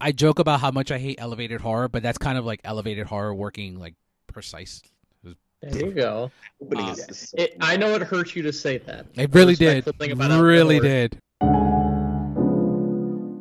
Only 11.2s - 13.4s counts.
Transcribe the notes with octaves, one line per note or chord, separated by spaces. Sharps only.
D2 C#3 G#3 D4 F#5
G#5
F#5
C#3 F3 G#3 B3 D4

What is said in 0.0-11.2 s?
I joke about how much I hate elevated horror, but that's kind of like elevated horror working like precise. There you go. Uh, it, I know it hurt you to say that. It really did. Really did.